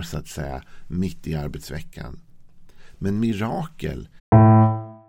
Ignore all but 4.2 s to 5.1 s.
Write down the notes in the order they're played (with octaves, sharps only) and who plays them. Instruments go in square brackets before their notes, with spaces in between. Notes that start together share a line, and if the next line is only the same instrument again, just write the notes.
[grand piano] A2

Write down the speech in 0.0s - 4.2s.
så att säga, mitt i arbetsveckan. Men mirakel,